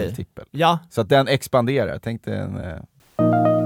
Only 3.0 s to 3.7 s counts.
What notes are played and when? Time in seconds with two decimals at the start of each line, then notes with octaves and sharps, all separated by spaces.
3.19 A#2 F3 A#3 D#4 D#5
3.33 F5
3.45 D#5